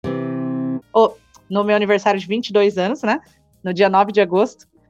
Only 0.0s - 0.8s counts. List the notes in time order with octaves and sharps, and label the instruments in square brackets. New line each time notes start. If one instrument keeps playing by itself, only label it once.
[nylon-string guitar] C3 E3 C4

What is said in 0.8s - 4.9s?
Oh, no meu aniversário de 22 anos, né? No dia 9 de agosto